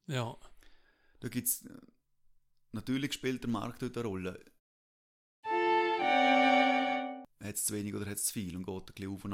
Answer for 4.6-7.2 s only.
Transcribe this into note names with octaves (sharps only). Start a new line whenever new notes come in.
F4 A4 A5
C4 C#4 A#4 D5 F#5 G5